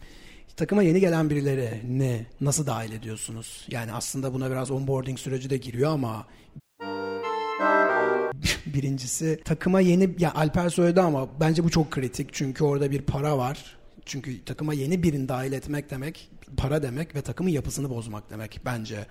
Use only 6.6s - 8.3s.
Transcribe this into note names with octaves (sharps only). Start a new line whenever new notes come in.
G2 A#4 A#5
A4 C6 E6
G3 D4 D#4 C5 E5
B2 G4 A#4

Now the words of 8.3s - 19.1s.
birincisi takıma yeni, ya Alper söyledi ama bence bu çok kritik. Çünkü orada bir para var. Çünkü takıma yeni birini dahil etmek demek para demek ve takımın yapısını bozmak demek bence